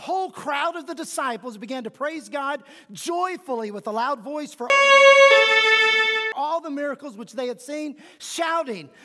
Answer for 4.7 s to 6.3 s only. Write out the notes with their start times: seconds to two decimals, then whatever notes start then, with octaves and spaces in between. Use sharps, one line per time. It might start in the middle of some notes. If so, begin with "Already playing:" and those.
Already playing: C#5
5.31 A4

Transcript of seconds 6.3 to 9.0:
all the miracles which they had seen, shouting,